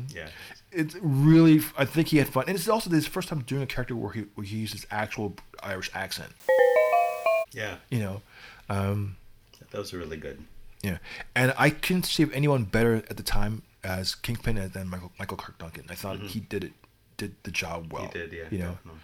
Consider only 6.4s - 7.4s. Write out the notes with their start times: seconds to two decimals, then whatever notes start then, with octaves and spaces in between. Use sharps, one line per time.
6.49 C5
6.59 B4
6.76 D#5
6.93 F5
7.26 E5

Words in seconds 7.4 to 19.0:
Yeah. You know. Um, Those are really good. Yeah, and I couldn't see anyone better at the time as Kingpin than Michael Michael Clarke Duncan. I thought he did it did the job well. Mm-hmm. did, yeah, You know,